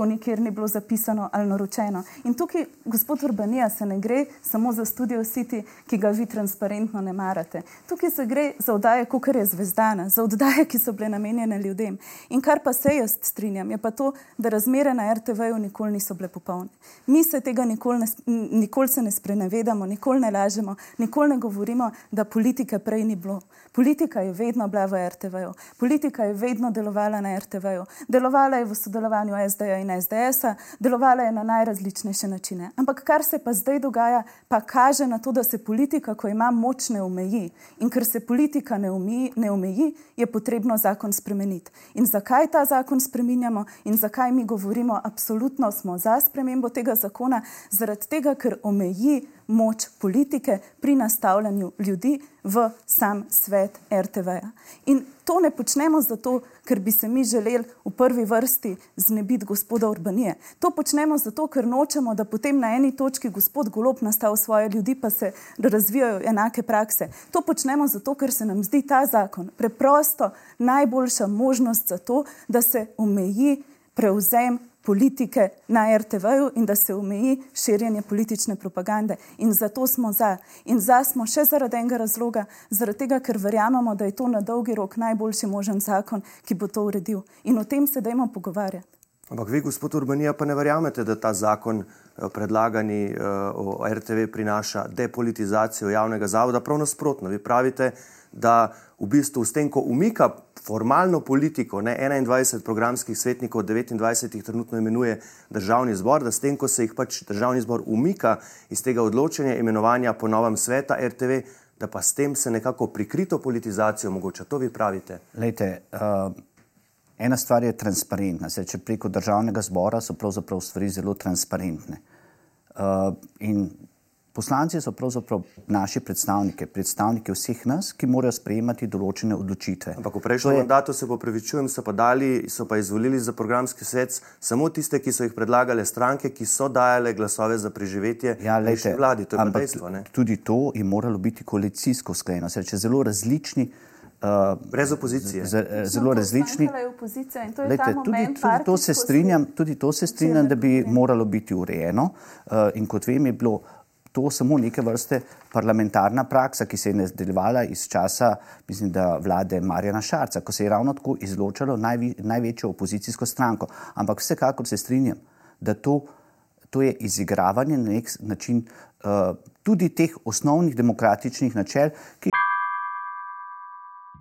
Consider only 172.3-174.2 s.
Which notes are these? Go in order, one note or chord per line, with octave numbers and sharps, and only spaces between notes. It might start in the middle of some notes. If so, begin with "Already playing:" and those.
B5 C#6 D6 G6 G#6 C7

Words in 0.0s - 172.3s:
nikjer ni bilo zapisano ali naročeno. In tukaj, gospod Urbanija, se ne gre samo za Studio City, ki ga vi transparentno ne marate. Tukaj se gre za oddaje, kot je Zvezdana, za oddaje, ki so bile namenjene ljudem. In kar pa se jaz strinjam, je pa to, da razmere na RTV-ju nikoli niso bile popolne. Mi se tega nikoli ne, nikoli se ne sprenevedamo, nikoli ne lažemo, nikoli ne govorimo, da politike prej ni bilo. Politika je vedno bila v RTV-ju, politika je vedno delovala na RTV-ju, delovala je v sodelovanju SD-ja in SDS-a, delovala je na najrazličnejše načine. Ampak kar se pa zdaj dogaja, pa kaže na to, da se politika, ko ima moč, ne omeji. In ker se politika ne omeji, ne omeji je potrebno zakon spremeniti. In zakaj ta zakon spreminjamo in zakaj mi govorimo, absolutno smo za spremembo tega zakona, zaradi tega, ker omeji moč politike pri nastavljanju ljudi v sam svet RTV-ja. In to ne počnemo zato, ker bi se mi želeli v prvi vrsti znebiti gospoda Urbanije. To počnemo zato, ker nočemo, da potem na eni točki gospod Golob nastavi svoje ljudi, pa se razvijajo enake prakse. To počnemo zato, ker se nam zdi ta zakon preprosto najboljša možnost za to, da se omeji prevzem politike na RTV-ju in da se omeji širjenje politične propagande. In zato smo za. In za smo še zaradi enega razloga, zaradi tega, ker verjamemo, da je to na dolgi rok najboljši možen zakon, ki bo to uredil. In o tem se dajmo pogovarjati. Ampak vi, gospod Urbanija, pa ne verjamete, da ta zakon predlagani o RTV prinaša depolitizacijo javnega zavoda. Prav nasprotno, vi pravite, da v bistvu s tem, ko umika formalno politiko, ne 21 programskih svetnikov, 29 jih trenutno imenuje državni zbor, da s tem, ko se jih pač državni zbor umika iz tega odločanja imenovanja po novem sveta RTV, da pa s tem se nekako prikrito politizacijo omogoča. To vi pravite. Lejte, uh, ena stvar je transparentna. Se, če preko državnega zbora so pravzaprav stvari zelo transparentne. Uh, in Poslanci so pravzaprav naši predstavniki, predstavniki vseh nas, ki morajo sprejemati določene odločitve. Ampak v prejšnjem je... mandatu se popravičujem, so pa, dali, so pa izvolili za programski svet samo tiste, ki so jih predlagale stranke, ki so dajale glasove za preživetje ja, lejte, vladi. To je dejstvo. Tudi to je moralo biti koalicijsko sklenjeno. Se reče, zelo različni. Uh, Brez opozicije. Z, zelo različni. Lejte, tudi, tudi to se strinjam, tudi to se strinjam da bi moralo biti urejeno. Uh, in kot vem, je bilo to samo neke vrste parlamentarna praksa, ki se je nadaljevala iz časa, mislim, da vlade Marjana Šarca, ko se je ravno tako izločalo najvi, največjo opozicijsko stranko. Ampak vsekakor se strinjam, da to, to je izigravanje na nek način uh, tudi teh osnovnih demokratičnih načel, ki